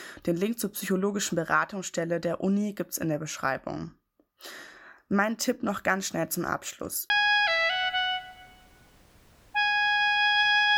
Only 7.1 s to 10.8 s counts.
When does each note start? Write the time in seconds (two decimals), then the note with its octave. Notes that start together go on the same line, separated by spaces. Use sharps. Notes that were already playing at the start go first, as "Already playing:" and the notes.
Already playing: G#5
7.47 E5
7.69 F#5
7.92 F#5
9.54 G#5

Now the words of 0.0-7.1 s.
Den Link zur psychologischen Beratungsstelle der Uni gibt's in der Beschreibung. Mein Tipp noch ganz schnell zum Abschluss.